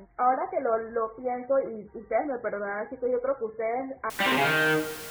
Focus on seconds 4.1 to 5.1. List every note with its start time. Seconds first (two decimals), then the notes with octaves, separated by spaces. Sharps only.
4.21 G3
4.26 C4
4.32 C3
4.38 C#3
4.44 D#3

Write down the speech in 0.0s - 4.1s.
ahora que lo, lo pienso y ustedes me perdonan, así que yo creo que ustedes